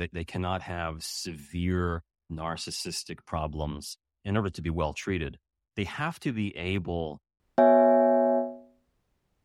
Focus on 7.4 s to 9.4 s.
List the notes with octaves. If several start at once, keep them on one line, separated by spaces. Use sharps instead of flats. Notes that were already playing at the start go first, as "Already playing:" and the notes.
B3 F#4 C#5 E5 G#5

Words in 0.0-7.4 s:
They, they cannot have severe narcissistic problems in order to be well treated. They have to be able